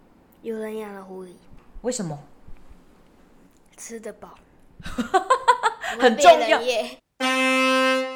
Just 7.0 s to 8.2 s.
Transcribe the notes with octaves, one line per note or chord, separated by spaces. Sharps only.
C4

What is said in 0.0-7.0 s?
有人养的狐狸。为什么？吃得饱。很重要。